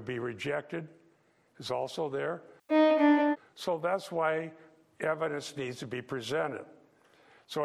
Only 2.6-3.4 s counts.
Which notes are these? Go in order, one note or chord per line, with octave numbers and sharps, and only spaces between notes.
D#4
D4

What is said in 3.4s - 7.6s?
So that's why evidence needs to be presented. So,